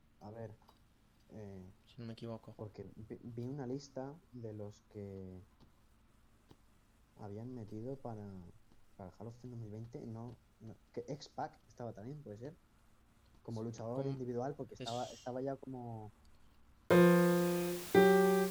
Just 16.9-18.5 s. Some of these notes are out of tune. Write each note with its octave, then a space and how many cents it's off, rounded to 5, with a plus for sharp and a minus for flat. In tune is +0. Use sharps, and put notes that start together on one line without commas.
F3 +5 B4 +0
F#3 +0 G4 +0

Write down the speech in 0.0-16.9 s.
A ver. Eh, si no me equivoco. Porque vi una lista de los que habían metido para, para el Hall of Fame 2020. No, que X-Pac estaba también, puede ser. Como luchador individual, porque estaba, estaba ya como.